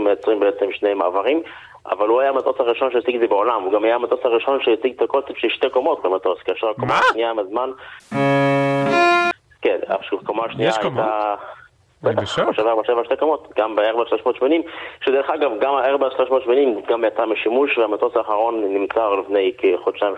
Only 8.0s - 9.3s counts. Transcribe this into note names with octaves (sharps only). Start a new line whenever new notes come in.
C#3
F4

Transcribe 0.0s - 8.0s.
מייצרים בעצם שני מעברים, אבל הוא היה המטוס הראשון שהציג את זה בעולם, הוא גם היה המטוס הראשון שהציג את הקונספט של שתי קומות במטוס, כאשר הקומה מה? השנייה עם הזמן,